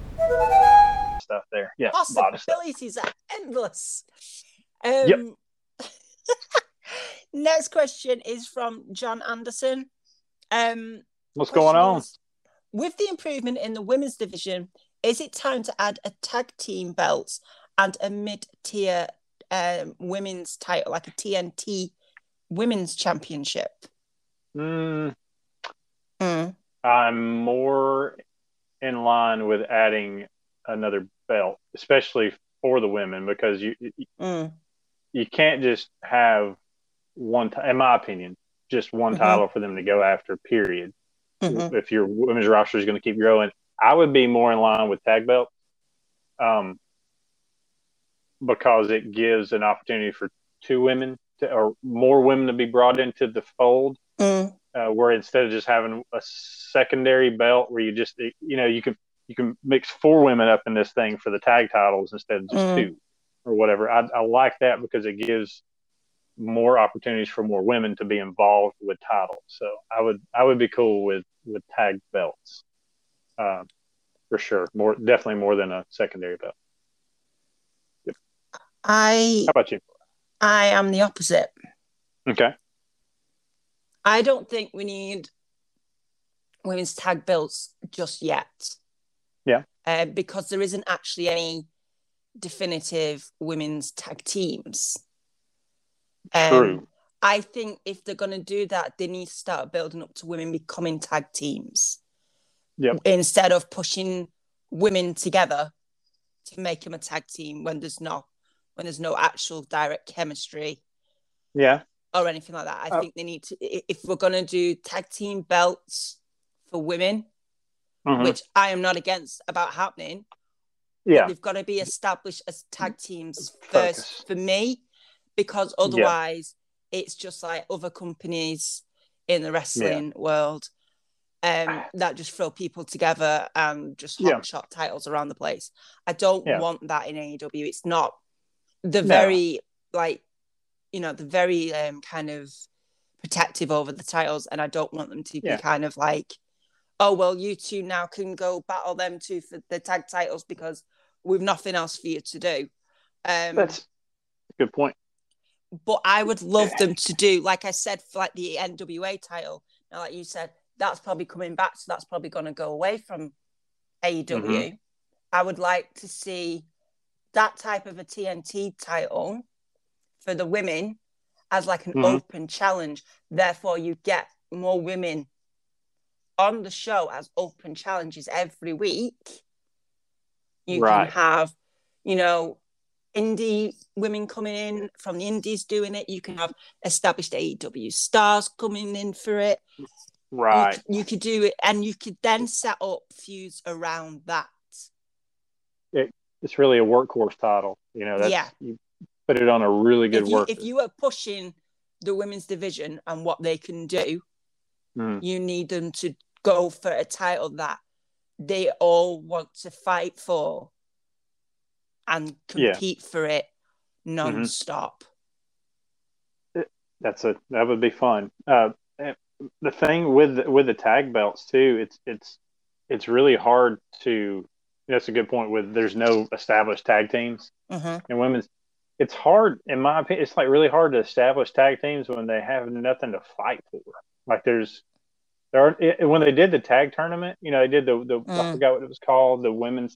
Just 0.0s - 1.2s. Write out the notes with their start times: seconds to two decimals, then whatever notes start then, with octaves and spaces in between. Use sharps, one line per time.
0.19 E5
0.29 B4
0.40 A5
0.50 G5
0.60 G#5